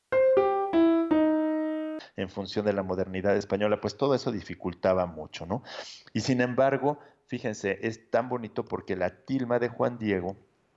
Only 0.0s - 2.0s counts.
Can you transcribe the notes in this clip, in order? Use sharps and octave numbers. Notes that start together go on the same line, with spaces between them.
C5
G4
E4
D#4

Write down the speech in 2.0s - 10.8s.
en función de la modernidad española, pues todo eso dificultaba mucho, ¿no? Y sin embargo, fíjense, es tan bonito porque la tilma de Juan Diego,